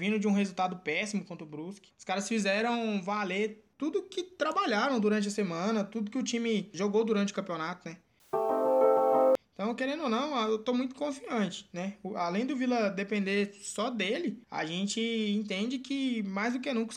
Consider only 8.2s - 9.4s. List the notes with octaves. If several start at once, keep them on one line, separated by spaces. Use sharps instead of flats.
A3 G4
C4 D#4
A3
C4 D#4 A4
A3
C4 D#4